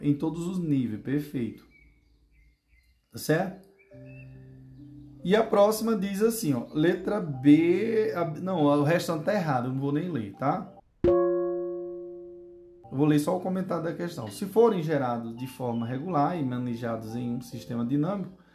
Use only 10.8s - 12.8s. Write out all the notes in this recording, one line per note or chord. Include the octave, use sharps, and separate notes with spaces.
F4 C#5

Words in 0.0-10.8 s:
Em todos os níveis, perfeito. Tá certo? E a próxima diz assim, ó, letra B, não, o restante tá errado, eu não vou nem ler, tá?